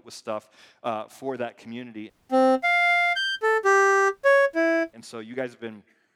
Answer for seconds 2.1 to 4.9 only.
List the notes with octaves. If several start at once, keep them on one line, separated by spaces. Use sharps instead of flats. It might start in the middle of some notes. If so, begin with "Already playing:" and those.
C4
F5
G6
A4
G4
C#5
E4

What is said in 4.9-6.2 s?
And so you guys have been